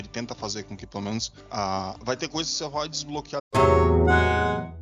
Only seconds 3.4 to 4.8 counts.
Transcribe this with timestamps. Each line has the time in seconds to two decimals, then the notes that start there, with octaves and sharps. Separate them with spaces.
3.54 E2 A2 C3 F#3 F#4 G#4 C#5
4.08 G#3 F#5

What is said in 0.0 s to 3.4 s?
Ele tenta fazer com que pelo menos a, vai ter coisas que você vai desbloquear